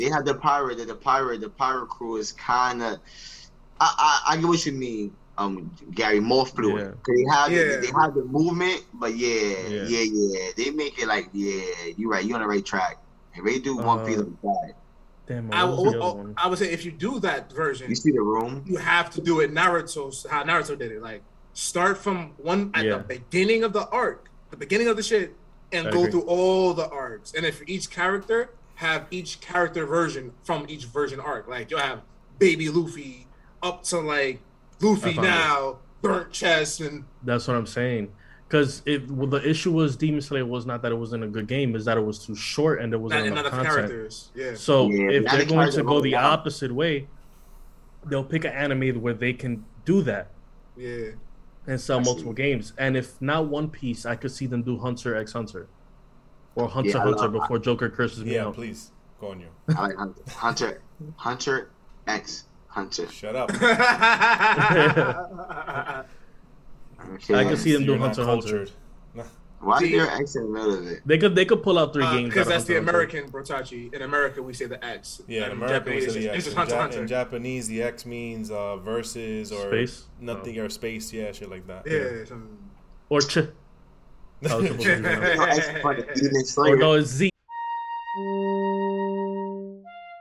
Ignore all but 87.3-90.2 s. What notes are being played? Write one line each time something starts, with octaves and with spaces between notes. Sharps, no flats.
A#5
G3
F5